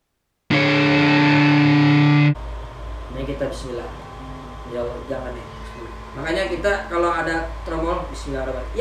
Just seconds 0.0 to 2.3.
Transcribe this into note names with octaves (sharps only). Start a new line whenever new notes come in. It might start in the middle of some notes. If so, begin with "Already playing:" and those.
D3 C#5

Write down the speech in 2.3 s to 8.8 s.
Ini kita bismillah. Ya jangan ya. Makanya kita kalau ada tromol bismillahirrahmanirrahim.